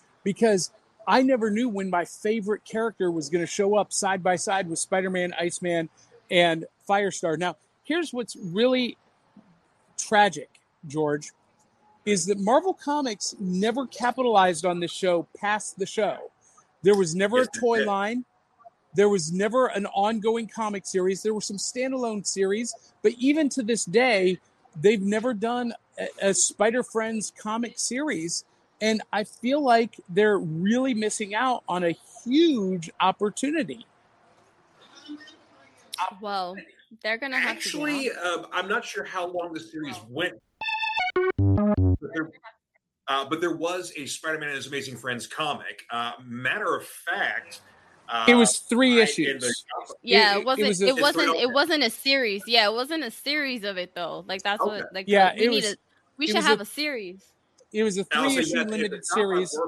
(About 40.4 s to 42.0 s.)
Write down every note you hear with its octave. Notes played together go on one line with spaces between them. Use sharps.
A5
F#5
F#4
G2
G#3
F#2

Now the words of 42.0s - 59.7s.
but there, uh, but there was a Spider-Man and His Amazing Friends comic. Uh, matter of fact, uh, It was three I- issues. the- yeah it- it, it wasn't was it, a- was not it wasn't a series yeah it wasn't a series of it though like that's Okay. what like Yeah, we it need was- a, we should have a- a series It was a three say issue limited it's not my series.